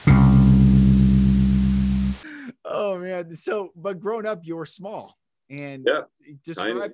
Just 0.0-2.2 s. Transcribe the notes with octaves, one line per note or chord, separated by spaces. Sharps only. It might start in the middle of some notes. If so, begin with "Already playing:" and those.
C2 C#3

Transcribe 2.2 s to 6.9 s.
Oh man. So, but growing up, you were small, and yeah, describe tiny.